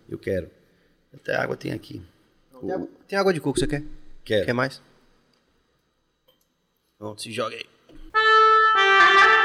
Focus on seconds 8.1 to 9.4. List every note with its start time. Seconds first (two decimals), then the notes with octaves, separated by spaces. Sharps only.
8.15 A4
8.76 G4
9.00 F4
9.07 G4
9.17 G4
9.22 A4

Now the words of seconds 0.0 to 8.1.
Eu quero. Até água tem aqui. Tem água, tem água de coco, você quer? Quero. Quer mais? Pronto, se joga aí.